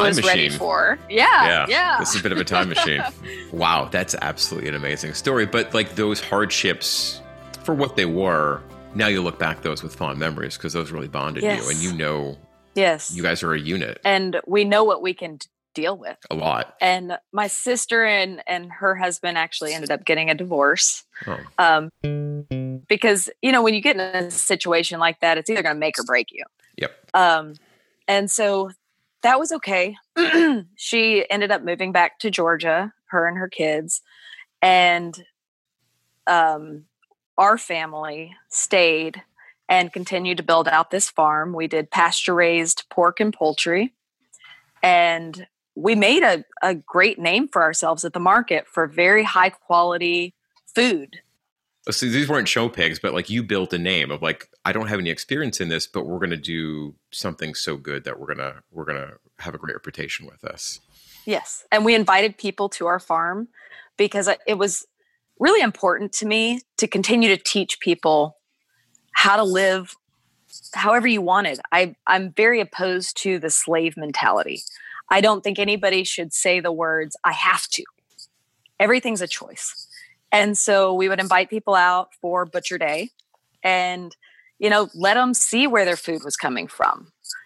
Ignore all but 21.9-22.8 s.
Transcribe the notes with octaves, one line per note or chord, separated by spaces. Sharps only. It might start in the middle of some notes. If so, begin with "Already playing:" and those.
D3
C3